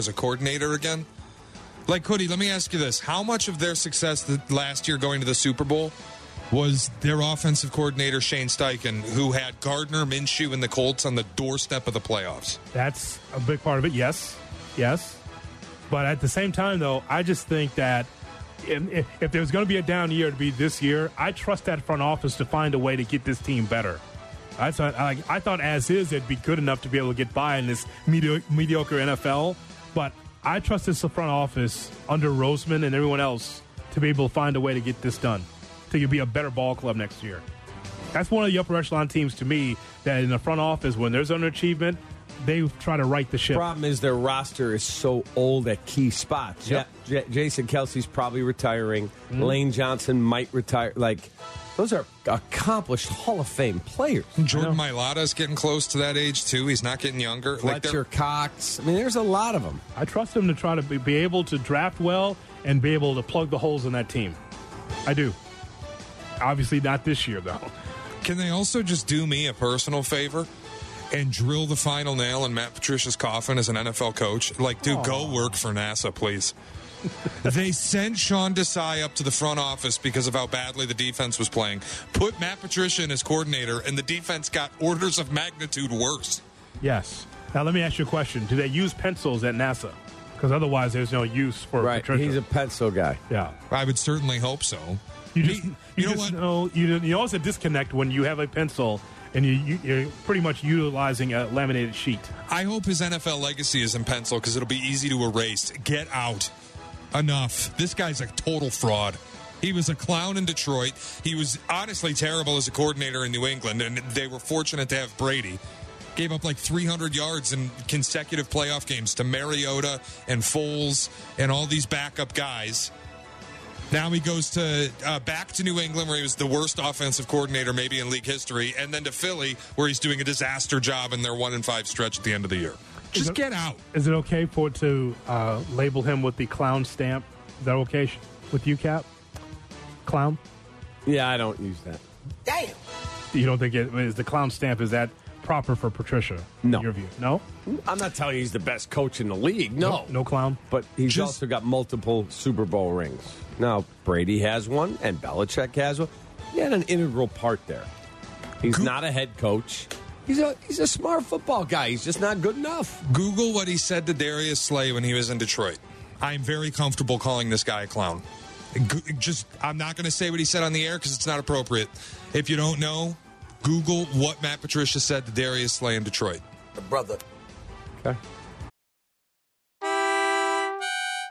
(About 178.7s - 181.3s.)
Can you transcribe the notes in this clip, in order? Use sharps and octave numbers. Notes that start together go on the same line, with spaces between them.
E4 G4 B5
F#5 G5